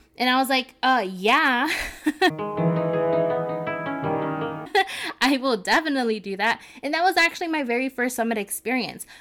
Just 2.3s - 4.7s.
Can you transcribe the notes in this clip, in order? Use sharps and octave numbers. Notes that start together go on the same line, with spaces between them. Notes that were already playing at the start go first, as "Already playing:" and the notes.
Already playing: D#3
G#3
D#3 E3
D#4
G#4
D#4
B3
D#4
E4
C#4
D#3 G3
C#4
A#3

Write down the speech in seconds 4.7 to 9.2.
I will definitely do that. And that was actually my very first summit experience.